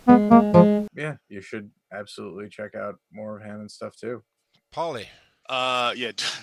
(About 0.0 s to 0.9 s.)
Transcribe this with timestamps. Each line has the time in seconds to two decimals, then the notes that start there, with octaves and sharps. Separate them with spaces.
0.08 G#3 B3
0.31 G#3 A#3
0.54 F3 G#3